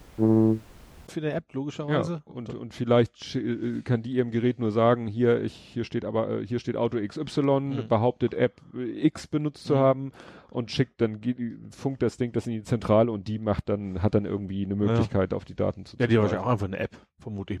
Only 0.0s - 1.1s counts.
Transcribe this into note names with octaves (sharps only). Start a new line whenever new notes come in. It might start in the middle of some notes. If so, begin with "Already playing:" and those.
A2